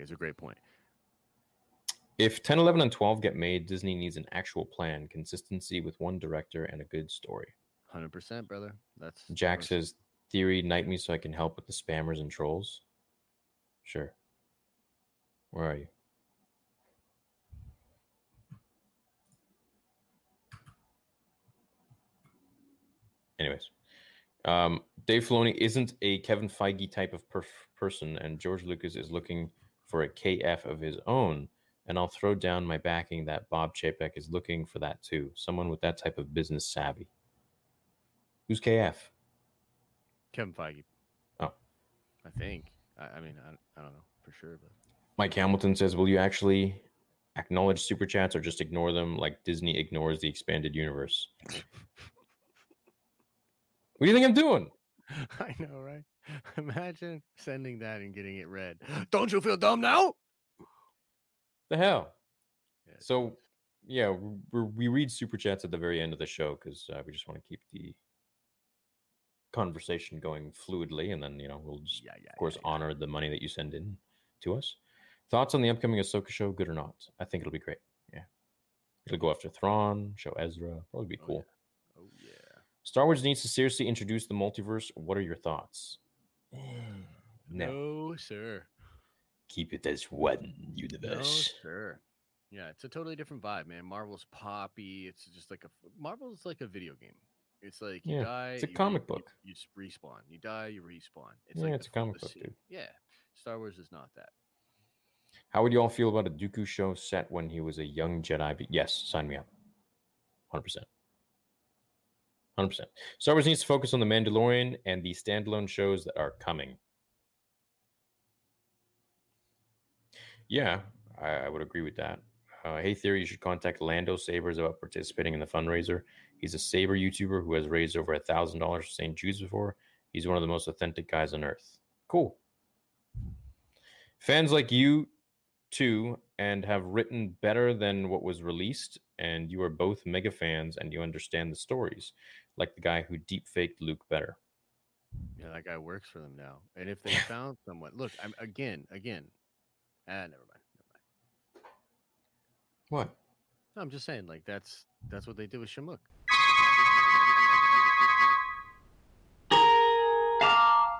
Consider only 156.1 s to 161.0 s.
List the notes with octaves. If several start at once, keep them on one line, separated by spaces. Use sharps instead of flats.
C6 C#6 D#6 G#6 B6
G#4 A#4 A#5
F5 A5 A#5 D6 F6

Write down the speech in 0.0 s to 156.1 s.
It's a great point. If 10, 11, and 12 get made, Disney needs an actual plan, consistency with one director, and a good story. Hundred percent, brother. That's Jack that's- says, Theory, knight me so I can help with the spammers and trolls. Sure. Where are you? Anyways, um, Dave Filoni isn't a Kevin Feige type of person, and George Lucas is looking for a KF of his own. And I'll throw down my backing that Bob Chapek is looking for that too. Someone with that type of business savvy. Who's KF? Kevin Feige. Oh. I think. I, I mean, I, I don't know for sure, but Mike Hamilton says, "Will you actually acknowledge super chats or just ignore them like Disney ignores the expanded universe?" what do you think I'm doing? I know, right? Imagine sending that and getting it read. Don't you feel dumb now? The hell. Yeah, So, yeah, we we read super chats at the very end of the show because uh, we just want to keep the conversation going fluidly, and then you know we'll just, yeah, yeah. of course, honor the money that you send in to us. Thoughts on the upcoming Ahsoka show? Good or not? I think it'll be great. Yeah, it'll go after Thrawn, show Ezra. Probably be Oh, cool. Oh yeah. Star Wars needs to seriously introduce the multiverse. What are your thoughts? Mm, no, No, sir. keep it as one universe. No, sir. Yeah, it's a totally different vibe, man. Marvel's poppy. It's just like a Marvel's like a video game. It's like you Yeah, die. it's a you comic you- book. You, just respawn. You die. You respawn. It's Yeah, like it's a comic book, dude. Yeah, Star Wars is not that. How would you all feel about a Dooku show set when he was a young Jedi? But yes, sign me up. 100%. 100%. Star Wars needs to focus on The Mandalorian and the standalone shows that are coming. Yeah, I, I would agree with that. Uh, hey, Theory, you should contact Lando Sabers about participating in the fundraiser. He's a Saber YouTuber who has raised over a $1,000 for St. Jude's before. He's one of the most authentic guys on earth. Cool. Fans like you too and have written better than what was released and you are both mega fans and you understand the stories like the guy who deep faked luke better Yeah, that guy works for them now. And if they found someone, look, I'm again, again. Ah, never mind. Never mind. what No, I'm just saying, like that's that's what they did with Shamook.